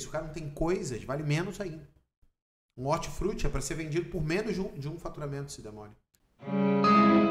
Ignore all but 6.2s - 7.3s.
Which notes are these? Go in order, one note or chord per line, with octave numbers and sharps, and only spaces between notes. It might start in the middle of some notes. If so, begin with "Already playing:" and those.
C#3 G3
F2 G#3 E4 D#6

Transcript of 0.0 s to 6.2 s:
Se o cara não tem coisas, vale menos ainda. Um hortifruti é para ser vendido por menos de um, de um faturamento, se demore.